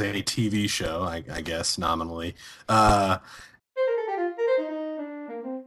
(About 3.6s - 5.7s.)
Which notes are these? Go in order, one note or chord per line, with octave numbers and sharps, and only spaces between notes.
C5
A#4
A4
G4
F4
A#4
C5
D#4
D#4
D4
A#3
C4